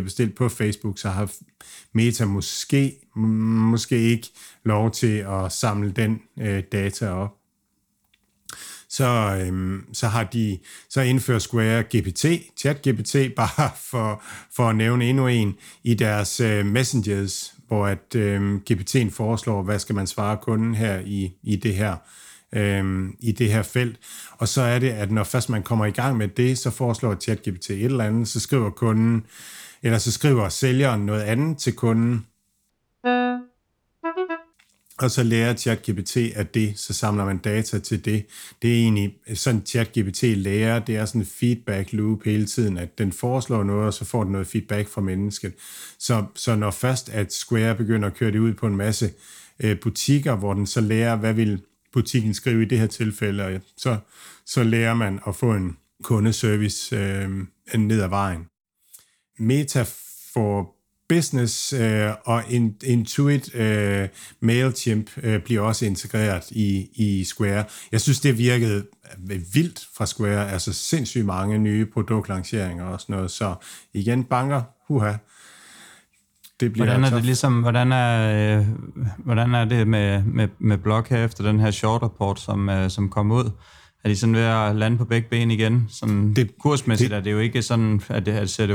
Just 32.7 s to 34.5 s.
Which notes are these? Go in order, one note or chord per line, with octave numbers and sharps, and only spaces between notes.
B3
E4
F#4
E4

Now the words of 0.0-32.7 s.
bestilt på Facebook, så har Meta måske, måske ikke lov til at samle den øh, data op så, øhm, så har de så indfører Square GPT, chat GPT, bare for, for at nævne endnu en, i deres øh, messengers, hvor at øhm, GPT'en foreslår, hvad skal man svare kunden her i, i det her øh, i det her felt. Og så er det, at når først man kommer i gang med det, så foreslår ChatGPT et eller andet, så skriver kunden, eller så skriver sælgeren noget andet til kunden,